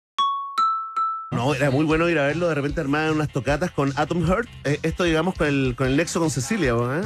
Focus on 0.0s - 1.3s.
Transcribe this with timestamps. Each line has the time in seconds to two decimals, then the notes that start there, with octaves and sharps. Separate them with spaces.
0.19 C#6
0.58 E6
0.97 E6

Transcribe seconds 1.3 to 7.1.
No, era muy bueno ir a verlo de repente armar unas tocatas con Atom Heart. Eh, esto, digamos, con el, con el nexo con Cecilia, ¿eh?